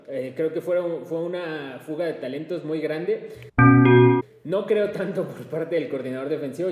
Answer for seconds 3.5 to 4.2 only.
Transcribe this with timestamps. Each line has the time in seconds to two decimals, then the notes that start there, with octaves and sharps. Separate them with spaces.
3.58 B2 C#4
3.85 F#4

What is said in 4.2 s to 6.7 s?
No creo tanto por parte del coordinador defensivo.